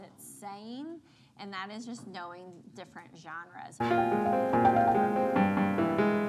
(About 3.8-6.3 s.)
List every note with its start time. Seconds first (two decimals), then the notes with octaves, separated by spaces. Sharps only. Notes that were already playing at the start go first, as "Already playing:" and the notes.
Already playing: A#2 G#5
3.91 F4
3.98 G5
4.12 G#3
4.25 F5
4.33 C4
4.53 A#2 G#5
4.65 G5
4.74 F4 F5
4.87 G5
4.94 G#3
5.16 C4
5.36 G2
5.57 G2
5.78 E3
5.98 G#3